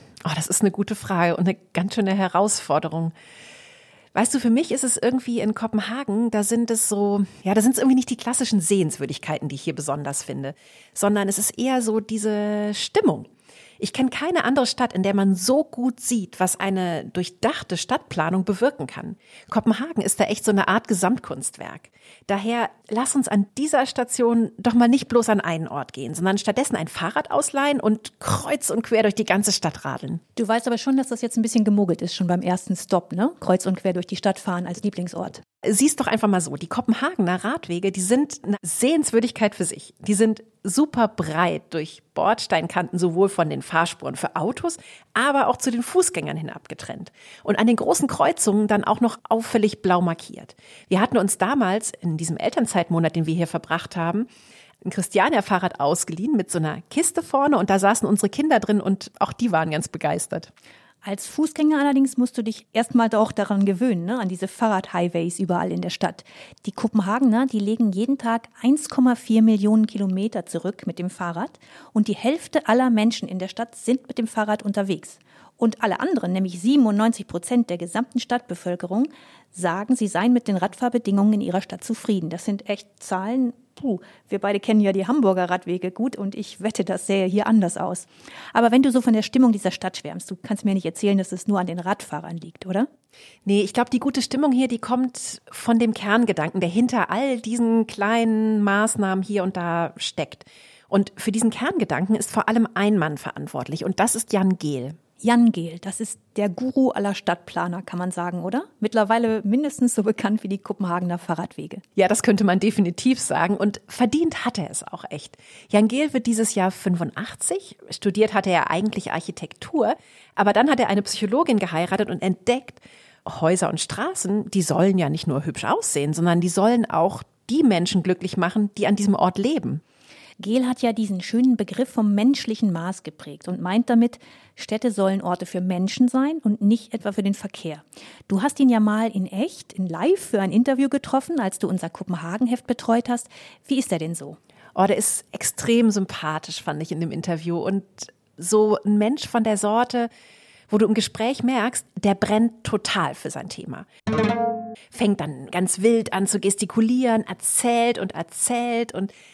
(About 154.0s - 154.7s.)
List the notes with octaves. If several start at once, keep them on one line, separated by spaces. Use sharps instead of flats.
A3
D#3
A3
G#3
A#3